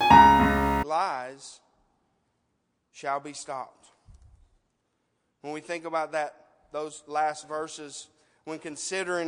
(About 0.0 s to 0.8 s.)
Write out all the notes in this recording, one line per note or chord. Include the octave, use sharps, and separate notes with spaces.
G#5
C#2 A#5
C#2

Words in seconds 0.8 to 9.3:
lies shall be stopped. When we think about that, those last verses, when considering